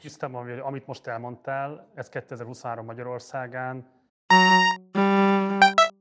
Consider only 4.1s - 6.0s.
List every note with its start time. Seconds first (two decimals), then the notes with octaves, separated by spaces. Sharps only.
4.30 F#3 A#5
4.95 G3
5.62 G5
5.78 E5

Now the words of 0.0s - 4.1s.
Tisztában, hogy amit most elmondtál, ez 2023 Magyarországán